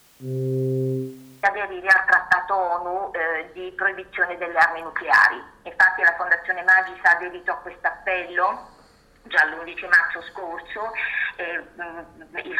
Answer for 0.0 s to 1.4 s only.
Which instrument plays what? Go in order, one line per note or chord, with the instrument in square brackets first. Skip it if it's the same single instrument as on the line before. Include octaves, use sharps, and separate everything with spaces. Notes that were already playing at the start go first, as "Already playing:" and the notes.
[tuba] C3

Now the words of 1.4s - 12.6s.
aderire al Trattato ONU eh, proibizione delle armi nucleari. Infatti la Fondazione Magis ha aderito a questo appello già l'11 marzo scorso, eh, il